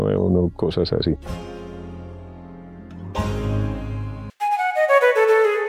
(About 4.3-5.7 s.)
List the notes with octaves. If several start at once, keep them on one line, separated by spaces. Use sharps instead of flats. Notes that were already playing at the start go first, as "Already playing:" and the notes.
G#5
G#5
F#5
D#5
C#5
B4
A4
A4
G#4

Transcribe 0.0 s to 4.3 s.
Uno así.